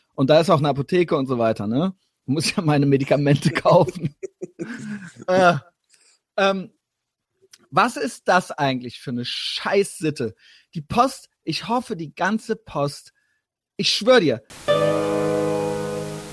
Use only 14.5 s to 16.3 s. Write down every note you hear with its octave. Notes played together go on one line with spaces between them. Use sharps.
G#2 D#3 B4 D5